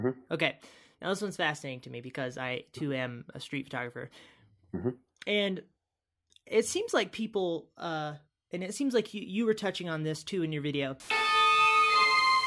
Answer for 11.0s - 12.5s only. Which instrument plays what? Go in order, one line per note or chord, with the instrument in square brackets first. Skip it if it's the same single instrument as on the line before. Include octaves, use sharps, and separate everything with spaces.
[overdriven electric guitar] A4 [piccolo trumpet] D#6
[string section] C6 C7